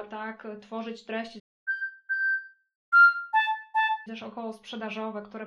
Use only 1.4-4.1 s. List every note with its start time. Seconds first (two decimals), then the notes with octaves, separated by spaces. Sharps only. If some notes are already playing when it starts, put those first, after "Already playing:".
1.68 G6
2.10 G6
2.93 F6
3.33 A5
3.75 A5